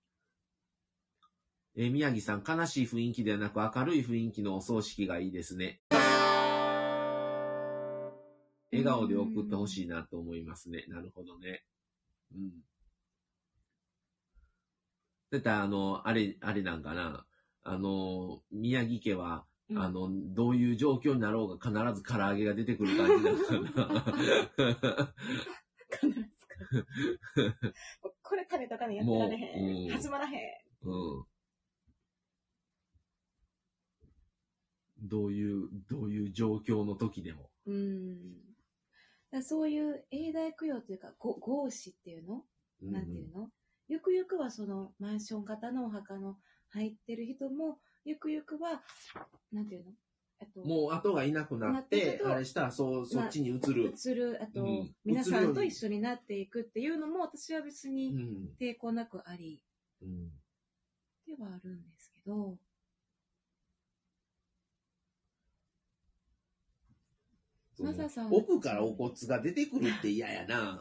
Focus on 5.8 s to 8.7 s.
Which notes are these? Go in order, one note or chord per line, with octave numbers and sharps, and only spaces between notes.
C3 A3 D4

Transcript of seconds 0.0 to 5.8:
えー宮城さん、悲しい雰囲気ではなく明るい雰囲気のお葬式がいいですね。